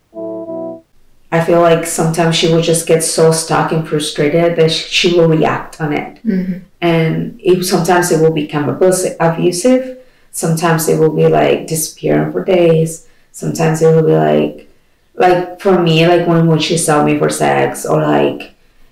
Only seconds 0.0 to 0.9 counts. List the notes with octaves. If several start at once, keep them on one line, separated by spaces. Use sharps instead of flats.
A2 F#3 A3 E4
B2 F#3 B3 E4